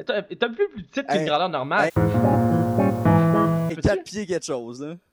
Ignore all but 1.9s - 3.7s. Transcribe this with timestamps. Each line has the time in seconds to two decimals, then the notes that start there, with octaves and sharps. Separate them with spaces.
1.96 G#2 E3
2.14 A#2
2.23 G3 C#4
2.33 A#2
2.51 E3
2.78 G3 C#4
3.05 G#2 E3
3.33 E3 G#3